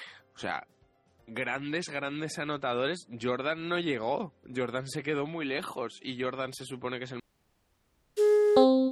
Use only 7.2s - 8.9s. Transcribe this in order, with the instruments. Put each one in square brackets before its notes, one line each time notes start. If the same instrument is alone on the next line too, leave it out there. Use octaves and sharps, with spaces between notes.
[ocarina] G#4
[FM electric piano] C4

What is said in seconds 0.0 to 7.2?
o sea, grandes, grandes anotadores. Jordan no llegó, Jordan se quedó muy lejos y Jordan se supone que es el